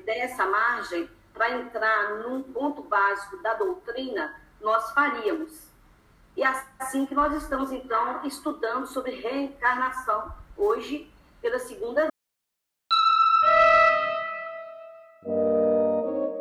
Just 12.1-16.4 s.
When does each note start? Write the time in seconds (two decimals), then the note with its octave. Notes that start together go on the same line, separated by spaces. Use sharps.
12.91 E6
13.47 D#5 E5
15.25 G2 A#3 A#4 D#5
16.03 C4 D#4 A#4 C#5